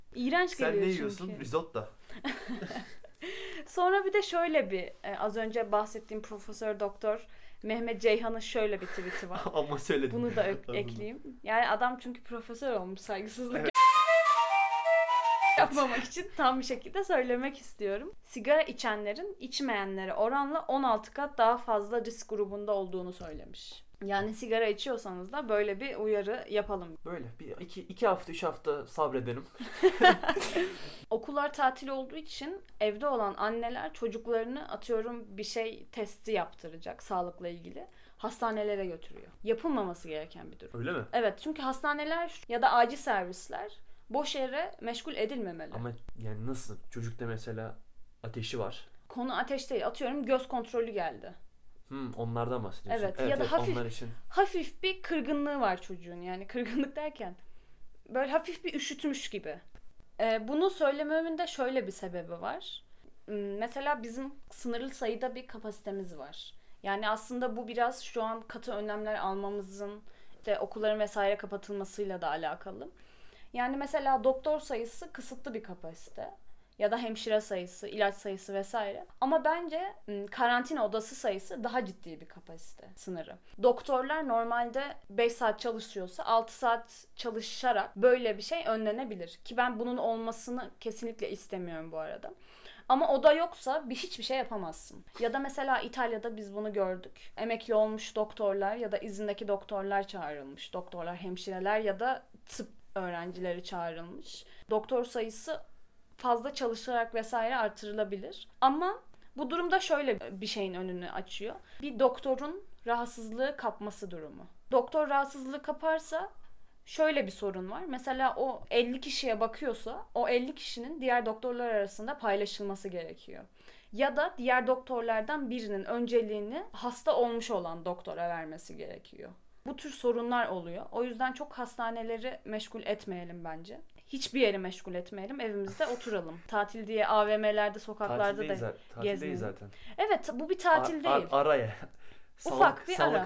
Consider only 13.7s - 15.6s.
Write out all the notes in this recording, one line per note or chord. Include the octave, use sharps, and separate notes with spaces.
C6
D#6
E5
D6
A#5
G5
A#5
E5
B5
A#5
G5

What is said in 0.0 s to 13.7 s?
İğrenç Sen geliyor ne çünkü. yiyorsun? Risotto. Sonra bir de şöyle bir e, az önce bahsettiğim Profesör Doktor Mehmet Ceyhan'ın şöyle bir tweet'i var. Ama söyledim. Bunu da ö- ekleyeyim. Yani adam çünkü profesör olmuş saygısızlık Evet.